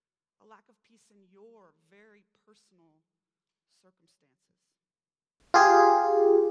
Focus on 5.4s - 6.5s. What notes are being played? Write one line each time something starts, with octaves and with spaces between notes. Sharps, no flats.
F4 G4 G#4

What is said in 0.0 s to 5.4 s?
a lack of peace in your very personal circumstances.